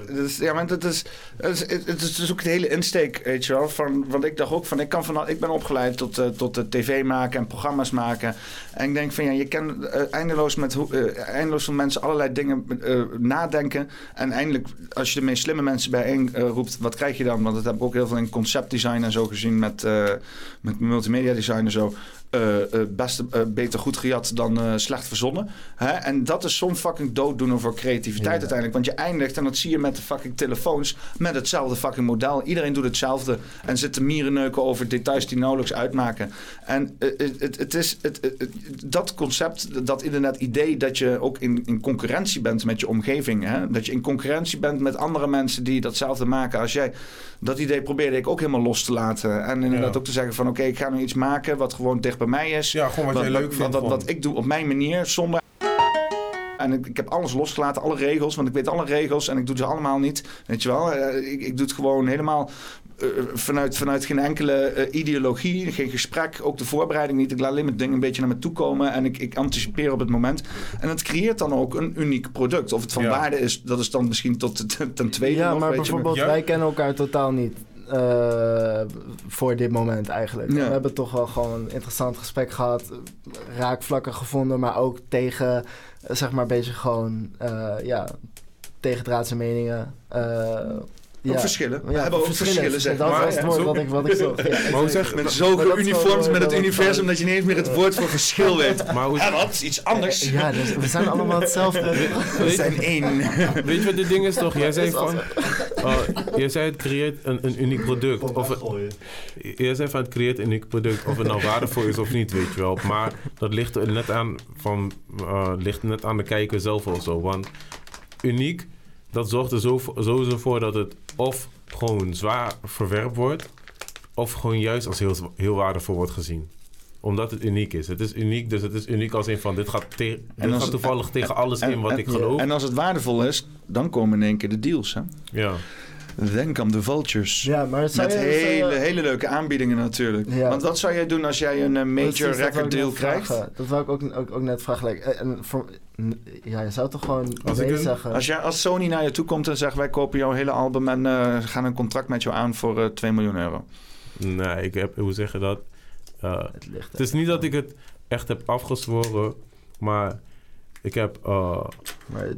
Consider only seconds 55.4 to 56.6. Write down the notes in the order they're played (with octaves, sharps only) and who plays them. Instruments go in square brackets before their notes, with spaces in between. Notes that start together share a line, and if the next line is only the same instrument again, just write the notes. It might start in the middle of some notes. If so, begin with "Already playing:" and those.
[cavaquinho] F#4 G#4 E5
[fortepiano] A#5
[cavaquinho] D#4
G#4 D#5
F#4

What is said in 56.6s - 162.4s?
En ik, ik heb alles losgelaten, alle regels. Want ik weet alle regels en ik doe ze allemaal niet. Weet je wel? Eh, ik, ik doe het gewoon helemaal... eh, vanuit, vanuit geen enkele eh, ideologie, geen gesprek, ook de voorbereiding niet. Ik laat alleen maar dingen een beetje naar me toe komen en ik, ik anticipeer op het moment. En het creëert dan ook een uniek product. Of het van Ja. waarde is, dat is dan misschien tot ten, ten tweede Ja, nog, maar weet je, bijvoorbeeld, Ja. wij kennen elkaar totaal niet eh, voor dit moment eigenlijk. Ja. We hebben toch wel gewoon een interessant gesprek gehad, raakvlakken gevonden, maar ook tegen, eh, zeg maar, een beetje gewoon, eh ja, tegendraadse meningen. eh, Ook verschillen. We Ja, hebben ook verschillen, zeg Dat maar. was het Ja, wat ik, wat ik zocht. Ja, Maar hoe zeg- Met dat geuniformd wel- met het dat universum dat je niet eens meer het woord voor verschil weet. Maar hoe, Ja, wat? Iets anders. Ja, dus we zijn allemaal hetzelfde. We zijn één. weet je wat dit ding is toch? Jij zei van... uh, jij zei het creëert een, een uniek product. Of, het- jij zei van het creëert een uniek product. Of het nou waardevol is of niet, weet je wel. Maar dat ligt er net aan, van, uh, ligt net aan de kijker zelf of zo. Want uniek, dat zorgt er zo, sowieso voor dat het of gewoon zwaar verwerpt wordt... of gewoon juist als heel, heel waardevol wordt gezien omdat het uniek is. Het is uniek, dus het is uniek als in van... dit gaat, te, dit als gaat het- toevallig tegen alles en- in wat en- ik geloof. En als het waardevol is, dan komen in één keer de deals. Hè? ja. Then come the vultures. Ja, maar Met je- zou je- hele, hele leuke aanbiedingen natuurlijk. Ja. Want wat zou jij doen als jij een eh, Precies, major record deal krijgt? vragen. Dat wou ik ook, ook, ook net vragen. like, eh, en voor, ja, je zou toch gewoon Als nee een- zeggen. Als, jij, als Sony naar je toe komt en zegt... wij kopen jouw hele album en eh, gaan een contract met jou aan voor eh 2 miljoen euro. Nee, ik heb, hoe zeg je dat? Uh, het, ligt het is niet dat ik het echt heb afgezworen, maar ik heb. Uh, maar